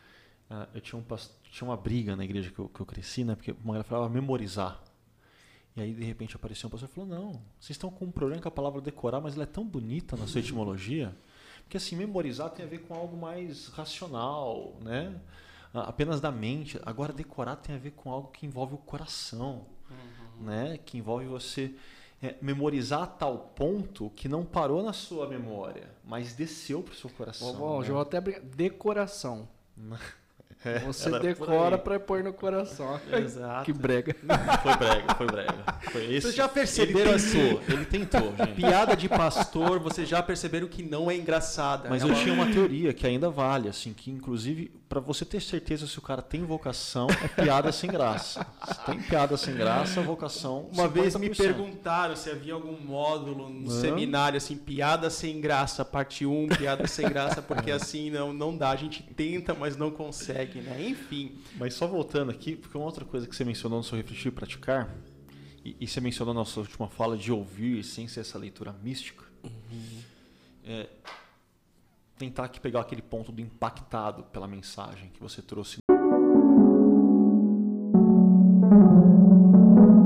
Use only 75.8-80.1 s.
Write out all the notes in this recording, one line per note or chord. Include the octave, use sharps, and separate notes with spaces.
D4 F#4
B3 D4
A3 C#4
G#3 B3
F#3 A3
A3
G#3
F#3
F3 G#3
F#3
F#3 A3
G#3 B3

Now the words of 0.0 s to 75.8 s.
Ah, eu tinha, um, tinha uma briga na igreja que eu, que eu cresci, né? Porque uma galera falava memorizar. E aí, de repente, apareceu um pastor e falou: Não, vocês estão com um problema com a palavra decorar, mas ela é tão bonita na sua etimologia. Porque, assim, memorizar tem a ver com algo mais racional, né? Apenas da mente. Agora, decorar tem a ver com algo que envolve o coração, uhum. né? Que envolve você é, memorizar a tal ponto que não parou na sua memória, mas desceu para o seu coração. Bom, né? eu vou até decoração. É, Você decora para pôr no coração. Exato. Que brega. Foi brega, foi brega. Foi esse. Vocês já perceberam ele tentou, assim? Ele tentou, gente. Piada de pastor, vocês já perceberam que não é engraçada. Mas é eu uma... tinha uma teoria que ainda vale, assim, que inclusive para você ter certeza se o cara tem vocação, é piada sem graça. Se tem piada sem graça, vocação. Uma 50%. vez me perguntaram se havia algum módulo no seminário assim, piada sem graça, parte 1, piada sem graça, porque assim não não dá, a gente tenta, mas não consegue consegue, né? Enfim. Mas só voltando aqui, porque uma outra coisa que você mencionou no seu refletir e praticar, e, e, você mencionou na sua última fala de ouvir sem ser essa leitura mística, uhum. é, tentar aqui pegar aquele ponto do impactado pela mensagem que você trouxe